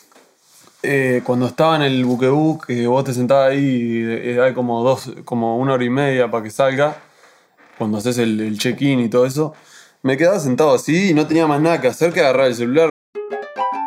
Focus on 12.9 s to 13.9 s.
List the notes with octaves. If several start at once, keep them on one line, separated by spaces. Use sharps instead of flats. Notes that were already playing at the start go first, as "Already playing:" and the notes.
G#4
G#4 C#5 F5 G5
D5
C5 G5 A5 B5
C#4 G5 A5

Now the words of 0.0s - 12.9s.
eh, cuando estaba en el buquebú, que vos te sentabas ahí y eh, hay como dos, como una hora y media para que salga, cuando haces el, el check-in y todo eso, me quedaba sentado así y no tenía más nada que hacer que agarrar el celular.